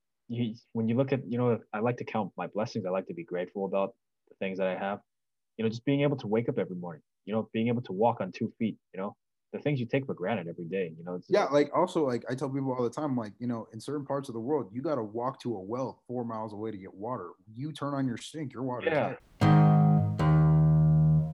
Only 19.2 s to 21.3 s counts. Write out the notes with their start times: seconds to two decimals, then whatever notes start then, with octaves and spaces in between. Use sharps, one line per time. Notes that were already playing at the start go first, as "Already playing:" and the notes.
19.41 G#2 D#3
20.19 D#2